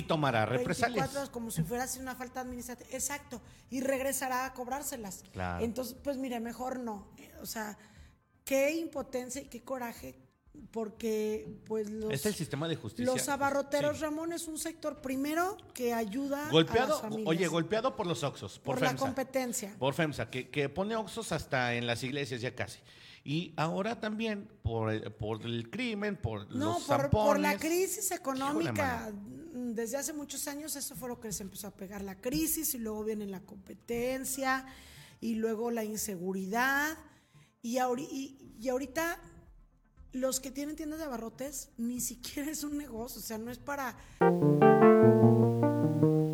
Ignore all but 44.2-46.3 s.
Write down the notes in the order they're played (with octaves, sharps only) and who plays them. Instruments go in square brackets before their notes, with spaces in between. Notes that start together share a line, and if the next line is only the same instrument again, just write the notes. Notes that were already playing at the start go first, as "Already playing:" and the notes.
[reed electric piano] F3 G4 A#4
D3
A3 G4
A3 F4
A#2
A#2
A#3
D4
D#3
D#3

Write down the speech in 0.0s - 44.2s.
Y tomará 24 represalias. horas como si fuera así una falta administrativa, exacto, y regresará a cobrárselas. Claro. Entonces, pues mire, mejor no, o sea, qué impotencia y qué coraje, porque pues los... Es el sistema de justicia. Los abarroteros, Sí. Ramón, es un sector primero que ayuda a Golpeado, las familias. oye, golpeado por los Oxos, por, por la competencia. Por FEMSA, que, que pone Oxos hasta en las iglesias ya casi. Y ahora también por el, por el crimen, por No, los por, por la crisis económica. Híjole, Desde hace muchos años eso fue lo que se empezó a pegar la crisis y luego viene la competencia y luego la inseguridad. Y, ahori- y- y ahorita los que tienen tiendas de abarrotes ni siquiera es un negocio, o sea, no es para